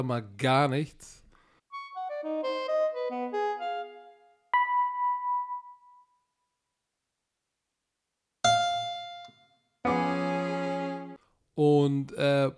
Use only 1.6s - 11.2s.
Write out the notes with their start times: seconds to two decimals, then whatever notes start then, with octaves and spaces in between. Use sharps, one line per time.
1.73 C#6
1.96 F#5
2.09 D5
2.23 D#4
2.43 C5
2.68 D#5
2.94 B4
3.10 B3
3.33 G#4
3.60 F5
4.54 B5
8.45 F5
9.85 F3 B3 C#4 G#4 D6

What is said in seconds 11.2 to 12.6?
und äh,